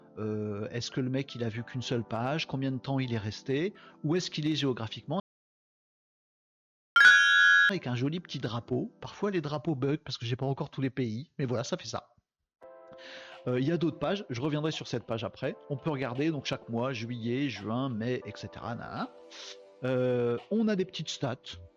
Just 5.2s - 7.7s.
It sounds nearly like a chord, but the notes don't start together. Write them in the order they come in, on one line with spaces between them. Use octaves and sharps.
F6 G#6 F#6